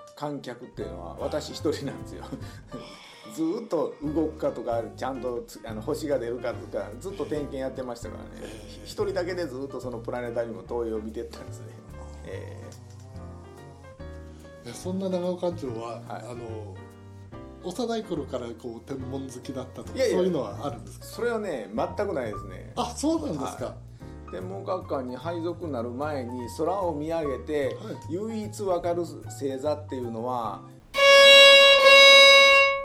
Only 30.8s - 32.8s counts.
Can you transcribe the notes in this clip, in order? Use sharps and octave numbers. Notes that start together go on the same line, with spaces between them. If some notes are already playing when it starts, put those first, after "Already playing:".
C#5
C#5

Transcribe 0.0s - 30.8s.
観客っていうのは私一人なんですよ。ずっと動くかとかちゃんとあの星が出るかとかずっと点検やってましたからね。一人だけでずっとそのプラネタリウム投影を見てったんですねえー、そんな長岡町は、はい、あの幼い頃からこう天文好きだったとかそういうのはあるんですか？それはね全くないですね。あそうなんですか、はい、天文学館に配属になる前に空を見上げて、はい、唯一分かる星座っていうのは、